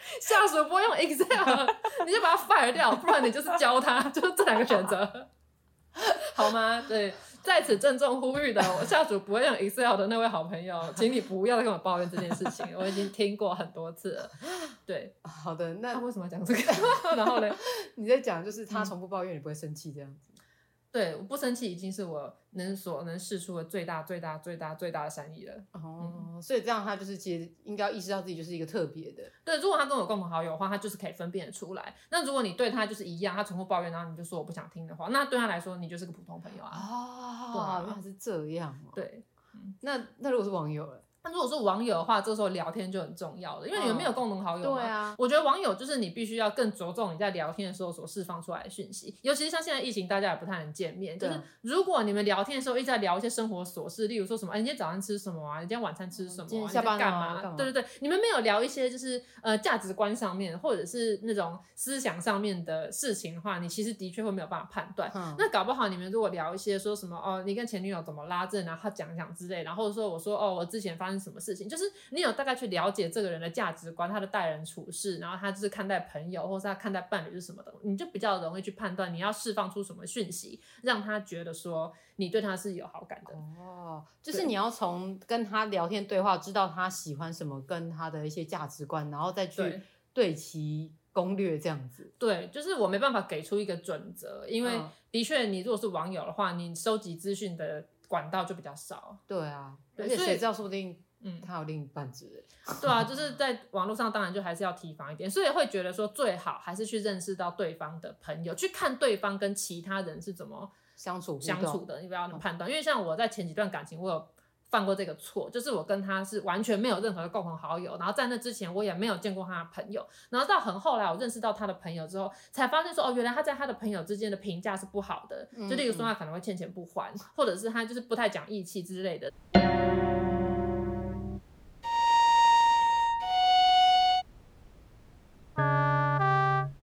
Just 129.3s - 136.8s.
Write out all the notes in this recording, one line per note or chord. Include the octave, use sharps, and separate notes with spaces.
C2 G#2 F#3 F4 F#4 D5 F5
A#5
F#5
C#3 D4 D#5 G#6
G4